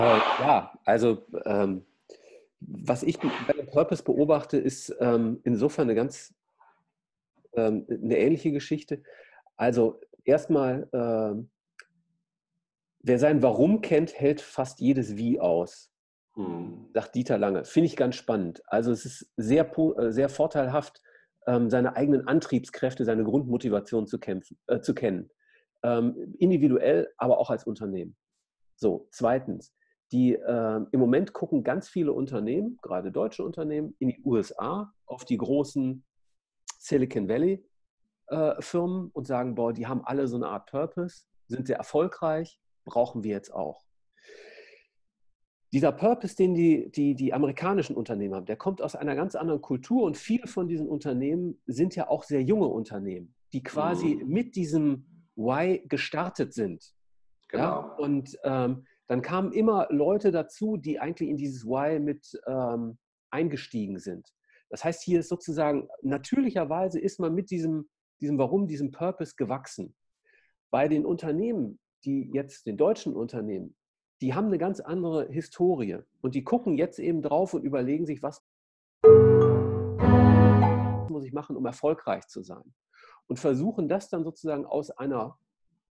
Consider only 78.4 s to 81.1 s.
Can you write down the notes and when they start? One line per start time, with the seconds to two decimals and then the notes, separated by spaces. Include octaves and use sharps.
79.04 G2 B2 A4 F#5
79.41 D6
79.98 E2 G#2 B3
80.62 F#5 G#5 A5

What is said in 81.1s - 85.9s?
muss ich machen, um erfolgreich zu sein. Und versuchen das dann sozusagen aus einer